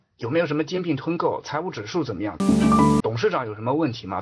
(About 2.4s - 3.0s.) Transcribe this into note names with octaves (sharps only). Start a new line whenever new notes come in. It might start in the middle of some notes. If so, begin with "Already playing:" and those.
Already playing: G3 D6
D2
D2
D6
D3 B5